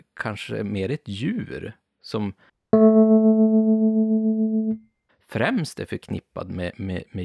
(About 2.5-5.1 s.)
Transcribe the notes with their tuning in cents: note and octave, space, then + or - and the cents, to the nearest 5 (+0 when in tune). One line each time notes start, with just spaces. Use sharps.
A3 -5